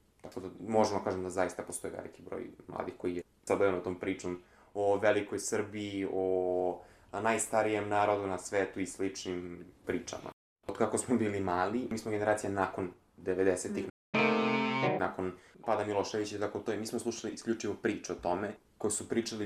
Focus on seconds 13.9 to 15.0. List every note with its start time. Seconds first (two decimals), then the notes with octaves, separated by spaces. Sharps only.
14.15 C3 A3 A#3 D#4
14.82 D#3 F#3 G3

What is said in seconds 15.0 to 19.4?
nakon pada Miloševića, tako to je, mi smo slušali isključivo priče o tome, koje su pričali